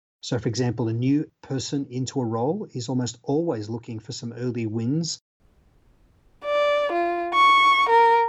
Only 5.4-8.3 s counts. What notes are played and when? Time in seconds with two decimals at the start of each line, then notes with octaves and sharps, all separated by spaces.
6.46 D5
6.93 F4
7.34 C#6
7.90 A#4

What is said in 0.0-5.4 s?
So, for example, a new person into a role is almost always looking for some early wins